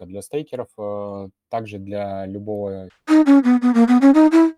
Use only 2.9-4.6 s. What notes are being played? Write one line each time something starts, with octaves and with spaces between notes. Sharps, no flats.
D#4
C#4
B3
B3
A#3
B3
C#4
D#4
E4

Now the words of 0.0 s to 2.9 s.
для стейкеров, также для любого